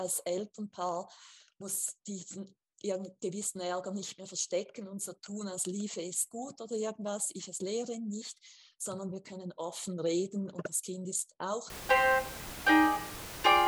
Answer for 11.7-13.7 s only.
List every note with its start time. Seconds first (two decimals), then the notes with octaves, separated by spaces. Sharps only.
11.89 C4 G4 C5 G5
12.66 D#4 G#4 D5 G5
13.44 F4 G#4 D5 G5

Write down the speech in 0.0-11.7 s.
als Elternpaar muss diesen ihren gewissen Ärger nicht mehr verstecken und so tun, als liefe es gut oder irgendwas. Ich als Lehrerin nicht, sondern wir können offen reden und das Kind ist auch